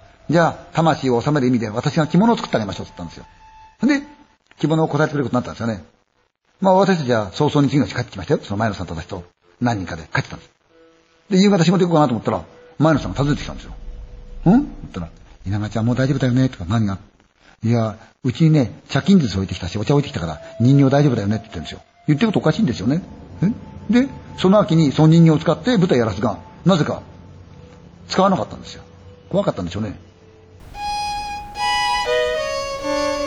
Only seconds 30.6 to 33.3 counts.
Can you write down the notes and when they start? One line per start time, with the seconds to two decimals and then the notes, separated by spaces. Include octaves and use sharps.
30.77 G#5
31.57 G#5 B5
32.08 B4 D#5
32.38 C#5
32.81 D4 C#5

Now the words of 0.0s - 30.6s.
じゃあ、魂を収める意味で私が着物を作ってあげましょうって言ったんですよ。で、着物を答えてくれることになったんですよね。まあ、私たちは早々に次の日帰ってきましたよ。その前野さんと私と何人かで帰ってたんです。で、夕方仕事行こうかなと思ったら、前野さんが訪ねてきたんですよ。ん？って言ったら、稲川ちゃんもう大丈夫だよねとか何が？いや、うちにね、茶金筒置いてきたし、お茶置いてきたから、人形大丈夫だよねって言ってるんですよ。言ってることおかしいんですよね。で、その秋にその人形を使って舞台やらすが、なぜか、使わなかったんですよ。怖かったんでしょうね。